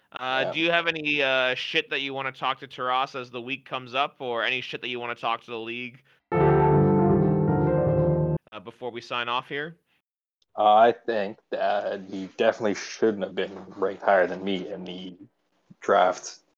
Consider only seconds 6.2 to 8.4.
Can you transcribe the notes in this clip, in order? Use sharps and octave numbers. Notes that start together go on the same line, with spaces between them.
D2 D3 F3 A4
G4
A4
G2 D3 F3
F4
C2 C3 D#3 G4
A4
D#2 D3 F3 A#4
C5
D5
D#2 D3 F3 C5